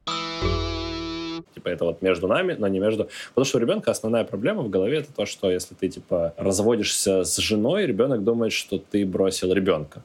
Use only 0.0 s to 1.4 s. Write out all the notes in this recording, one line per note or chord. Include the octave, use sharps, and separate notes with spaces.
E3 D#6 E6
G1 F2 F#4 G#4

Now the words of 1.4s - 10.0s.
Типа это вот между нами, но не между... Потому что у ребенка основная проблема в голове это то, что если ты типа разводишься с женой, ребенок думает, что ты бросил ребенка.